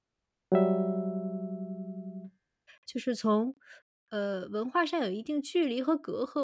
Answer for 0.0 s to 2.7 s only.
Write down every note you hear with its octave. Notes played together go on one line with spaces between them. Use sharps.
F#3 G3 E5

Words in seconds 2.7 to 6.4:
就是从呃文化上有一定距离和隔阂。